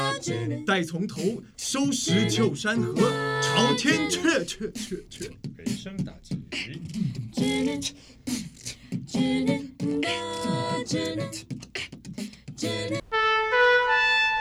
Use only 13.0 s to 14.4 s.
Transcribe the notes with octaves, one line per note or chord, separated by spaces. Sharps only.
A4
B4
A5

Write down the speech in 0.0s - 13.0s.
待从头，收拾旧山河，朝天阙阙阙阙。人生大吉。